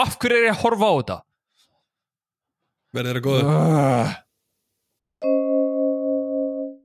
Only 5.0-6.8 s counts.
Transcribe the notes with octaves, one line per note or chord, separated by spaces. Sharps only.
C#4 C5 D#5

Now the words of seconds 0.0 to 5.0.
af hverju er ég að horfa á þetta? Verður þeirra góðu uh.